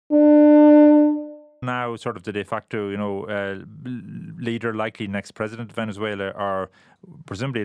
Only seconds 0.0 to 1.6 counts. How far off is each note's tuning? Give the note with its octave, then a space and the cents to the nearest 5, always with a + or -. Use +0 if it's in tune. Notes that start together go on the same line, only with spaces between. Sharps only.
D4 +25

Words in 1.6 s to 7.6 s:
now sort of the de facto, you know, uh, leader, likely next president of Venezuela, or presumably